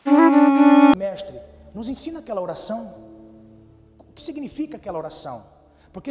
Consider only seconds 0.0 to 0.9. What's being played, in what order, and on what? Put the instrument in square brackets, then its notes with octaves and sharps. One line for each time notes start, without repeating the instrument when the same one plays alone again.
[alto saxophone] C#4 [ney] D4
[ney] E4
D4
D4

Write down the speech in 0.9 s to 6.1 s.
mestre, nos ensina aquela oração? O que significa aquela oração? Porque